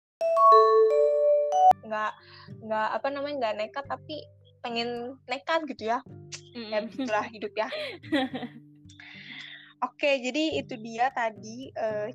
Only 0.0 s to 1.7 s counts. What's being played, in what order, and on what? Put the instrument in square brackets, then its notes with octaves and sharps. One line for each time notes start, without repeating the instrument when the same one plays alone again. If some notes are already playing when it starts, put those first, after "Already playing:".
[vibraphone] E5
C#6
A4
D5
F#5